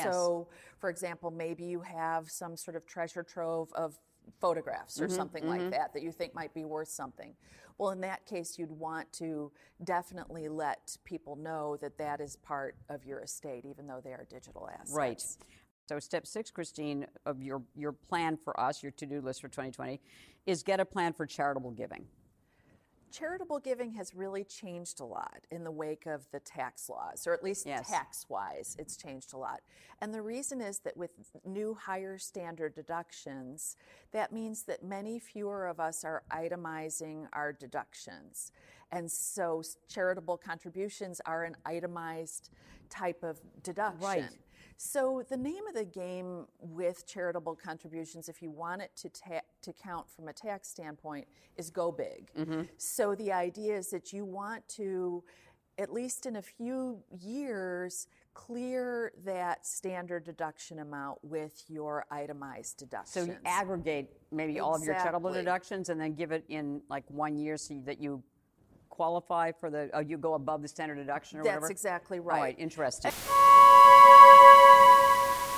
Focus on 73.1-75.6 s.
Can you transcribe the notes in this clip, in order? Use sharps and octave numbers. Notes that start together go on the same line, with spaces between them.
C#5 B5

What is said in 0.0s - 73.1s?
So, for example, maybe you have some sort of treasure trove of photographs or mm-hmm, something mm-hmm. like that that you think might be worth something. Well, in that case, you'd want to definitely let people know that that is part of your estate, even though they are digital assets. Right. So, step six, Christine, of your, your plan for us, your to do list for 2020, is get a plan for charitable giving charitable giving has really changed a lot in the wake of the tax laws, or at least yes. tax wise, it's changed a lot. And the reason is that with new higher standard deductions, that means that many fewer of us are itemizing our deductions. And so charitable contributions are an itemized type of deduction. Right. So the name of the game with charitable contributions, if you want it to ta- to count from a tax standpoint, is go big. Mm-hmm. So the idea is that you want to at least in a few years, clear that standard deduction amount with your itemized deductions. So you aggregate maybe exactly. all of your charitable deductions and then give it in like one year so that you qualify for the, oh, you go above the standard deduction or That's whatever? That's exactly right. Right, interesting.